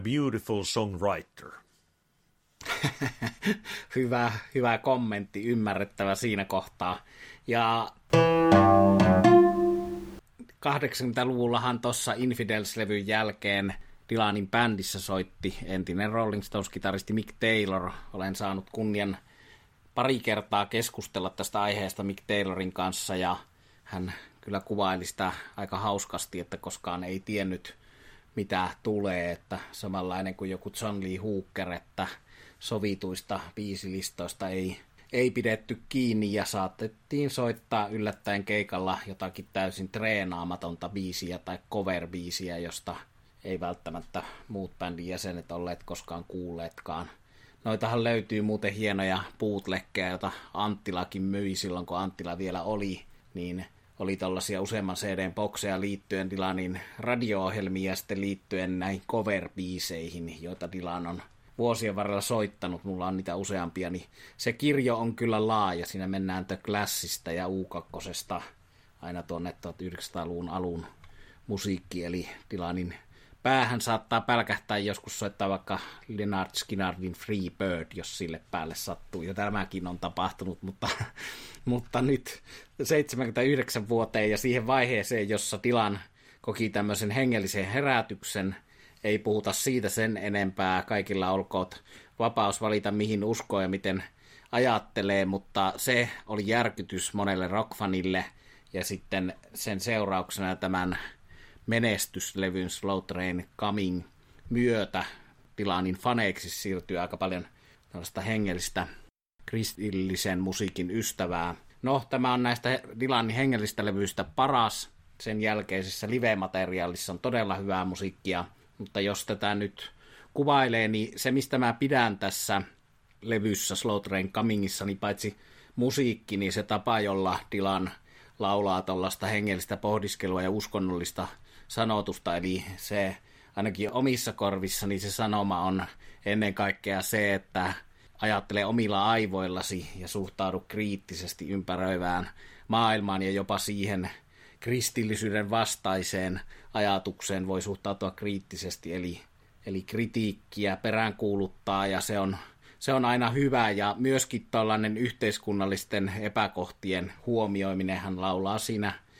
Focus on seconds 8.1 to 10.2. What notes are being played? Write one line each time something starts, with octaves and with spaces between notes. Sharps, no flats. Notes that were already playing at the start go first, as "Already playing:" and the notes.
E3
G2
F#2
F4